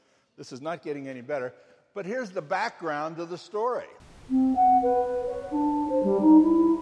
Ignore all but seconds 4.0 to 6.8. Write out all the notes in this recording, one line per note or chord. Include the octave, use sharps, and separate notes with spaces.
C4
F#5
B4
C#5
D4
C5
G3
D#4
E4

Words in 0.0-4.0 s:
This is not getting any better. But here's the background of the story.